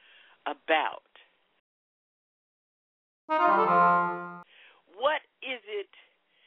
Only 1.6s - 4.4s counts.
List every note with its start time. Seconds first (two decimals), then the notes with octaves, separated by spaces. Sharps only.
3.30 D#4
3.39 F4
3.48 G3
3.57 A4
3.66 F3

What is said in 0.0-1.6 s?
about?